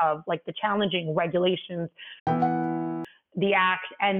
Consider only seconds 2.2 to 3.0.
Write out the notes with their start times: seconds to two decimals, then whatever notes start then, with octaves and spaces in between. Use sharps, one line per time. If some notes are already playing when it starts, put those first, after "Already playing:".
2.27 E3 B3 E4 G5
2.42 F#5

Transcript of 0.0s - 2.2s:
of like the challenging regulations